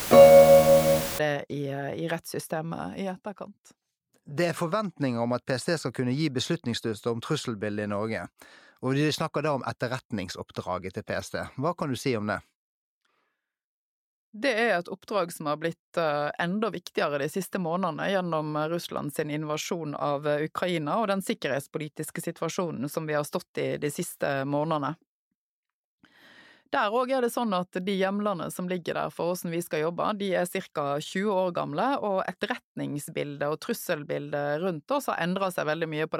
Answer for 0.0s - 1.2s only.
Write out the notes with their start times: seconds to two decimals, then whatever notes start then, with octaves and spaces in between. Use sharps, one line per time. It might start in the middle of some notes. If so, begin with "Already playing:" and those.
0.11 D#2 C#5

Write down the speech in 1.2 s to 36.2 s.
det i, i rettssystemet i etterkant. Det er forventninger om at PST skal kunne gi beslutningsstøtte om trusselbildet i Norge, og de snakker da om etterretningsoppdraget til PST. Hva kan du si om det? Det er et oppdrag som har blitt eh, enda viktigere de siste månedene gjennom Russlands invasjon av Ukraina og den sikkerhetspolitiske situasjonen som vi har stått i de siste månedene. Der òg er det sånn at de hjemlene som ligger der for åssen vi skal jobbe, de er ca. 20 år gamle, og etterretningsbildet og trusselbildet rundt oss har endra seg veldig mye på